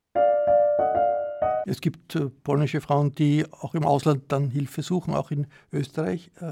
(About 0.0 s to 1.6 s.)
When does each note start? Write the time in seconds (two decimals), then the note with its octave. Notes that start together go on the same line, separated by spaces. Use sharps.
0.15 D5 F5
0.47 D5 F5
0.79 D#5 F#5
0.94 D5 F5
1.42 D#5 F#5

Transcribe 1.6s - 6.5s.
Es gibt polnische Frauen, die auch im Ausland dann Hilfe suchen, auch in Österreich.